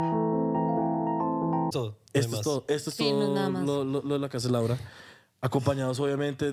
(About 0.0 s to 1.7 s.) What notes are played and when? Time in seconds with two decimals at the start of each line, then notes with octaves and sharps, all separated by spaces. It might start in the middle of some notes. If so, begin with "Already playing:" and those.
Already playing: E3 G5 A#5
0.12 A3
0.33 C4
0.55 E3 G5 A#5
0.69 F5
0.77 E3 G5
0.94 A3 A5
1.07 A#5
1.20 C4 A5 C6
1.41 E3
1.53 G5 A#5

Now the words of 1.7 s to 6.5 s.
todo. Esto es todo. Esto es Sí, no es todo nada más. lo, lo- lo de la casa de Laura. Acompañados obviamente